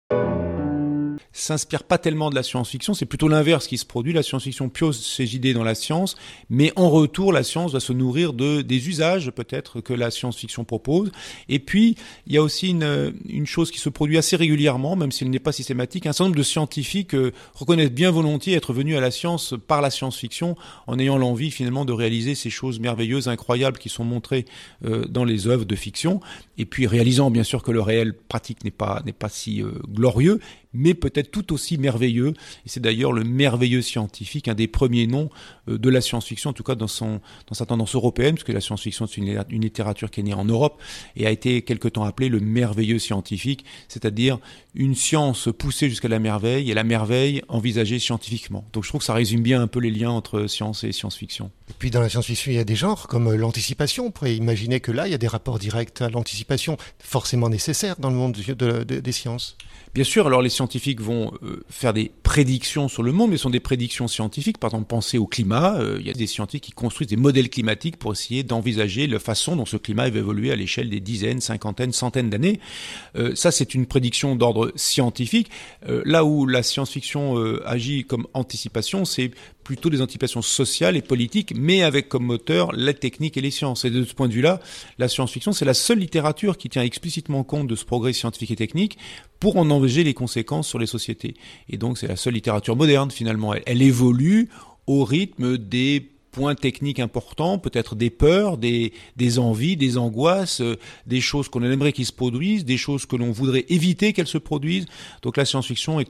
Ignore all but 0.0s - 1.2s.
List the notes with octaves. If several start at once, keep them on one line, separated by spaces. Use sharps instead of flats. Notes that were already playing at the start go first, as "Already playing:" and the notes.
B2 G#3 G#4 B4 D5 C#6
F2
D3